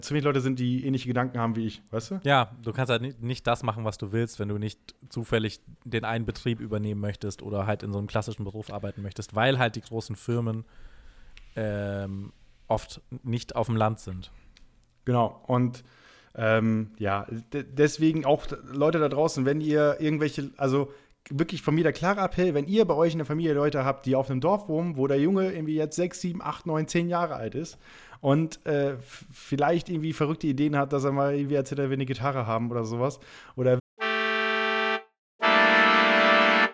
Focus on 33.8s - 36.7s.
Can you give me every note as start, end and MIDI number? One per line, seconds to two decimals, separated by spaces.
34.00 34.95 57
34.00 34.95 67
35.42 36.64 55
35.42 36.64 57
35.42 36.64 58
35.42 36.64 62
35.42 36.64 64
35.42 36.64 69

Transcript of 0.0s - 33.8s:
ziemlich Leute sind, die ähnliche Gedanken haben wie ich, weißt du? Ja, du kannst halt nicht, nicht das machen, was du willst, wenn du nicht zufällig den einen Betrieb übernehmen möchtest oder halt in so einem klassischen Beruf arbeiten möchtest, weil halt die großen Firmen ähm, oft nicht auf dem Land sind. Genau. Und ähm, ja, de- deswegen auch Leute da draußen, wenn ihr irgendwelche, also wirklich von mir der klare Appell, wenn ihr bei euch in der Familie Leute habt, die auf einem Dorf wohnen, wo der Junge irgendwie jetzt sechs, sieben, acht, neun, zehn Jahre alt ist und äh, vielleicht irgendwie verrückte Ideen hat, dass er mal irgendwie erzählt, er will eine Gitarre haben oder sowas oder er